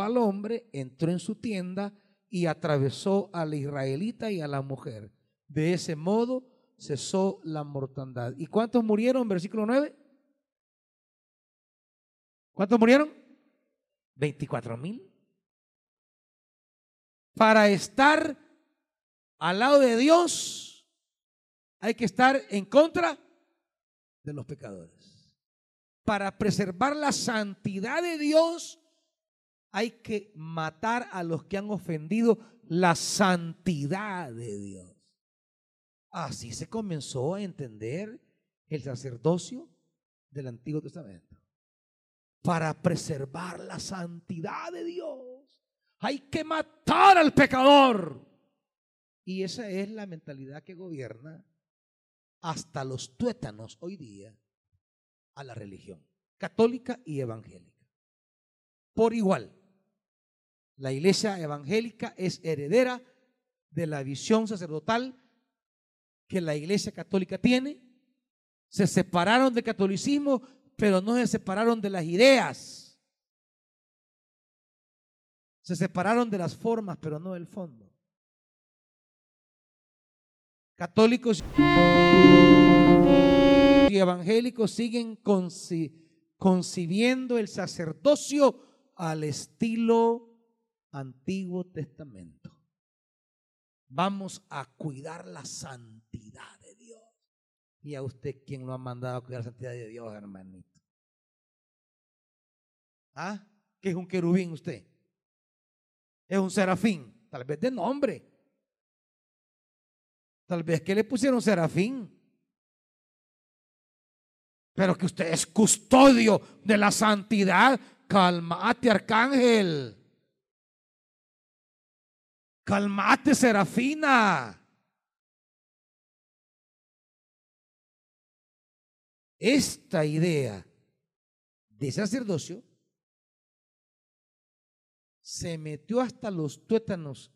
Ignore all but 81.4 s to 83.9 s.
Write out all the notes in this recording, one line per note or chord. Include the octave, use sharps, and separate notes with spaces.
D3 F4
F3
F3
F#3
D3
F3
D3
F3
F3
C#4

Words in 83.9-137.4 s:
y evangélicos siguen concibiendo el sacerdocio al estilo Antiguo Testamento. Vamos a cuidar la santidad de Dios. Y a usted, ¿quién lo ha mandado a cuidar la santidad de Dios, hermanito? ¿Ah? ¿Qué es un querubín usted? Es un serafín, tal vez de nombre. Tal vez que le pusieron serafín. Pero que usted es custodio de la santidad. Calmate, arcángel. Calmate, serafina. Esta idea de sacerdocio se metió hasta los tuétanos